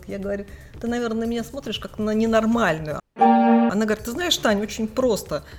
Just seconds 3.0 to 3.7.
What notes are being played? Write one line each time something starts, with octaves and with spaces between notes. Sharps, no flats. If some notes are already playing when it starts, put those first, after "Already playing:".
A#3 A#4 D5 G5 A#5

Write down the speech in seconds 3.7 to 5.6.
Она говорит, ты знаешь, Таня, очень просто.